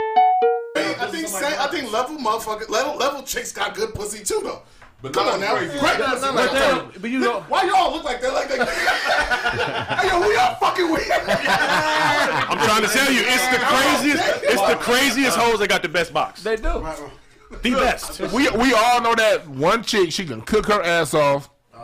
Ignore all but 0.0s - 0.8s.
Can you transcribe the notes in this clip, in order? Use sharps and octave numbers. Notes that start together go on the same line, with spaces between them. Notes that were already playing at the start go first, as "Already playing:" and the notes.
Already playing: A4
F#5
A#4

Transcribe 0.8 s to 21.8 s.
I think I think level motherfucker, level level chicks got good pussy too though. But come on now, crazy. great No, pussy. But, Like, they but you know, why y'all look like that? Like that? hey yo, we all fucking weird. I'm trying to tell you, it's the craziest. It's the craziest hoes that got the best box. they do. The best. We we all know that one chick she can cook her ass off.